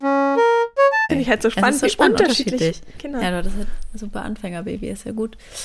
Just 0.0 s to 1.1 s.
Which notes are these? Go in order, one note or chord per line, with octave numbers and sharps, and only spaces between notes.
C#4
A#4
C#5
A5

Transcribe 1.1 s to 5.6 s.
finde ich halt so Es ist spannend, wie unterschiedlich Kinder. Ja, du hattest halt ein super Anfängerbaby, ist ja gut.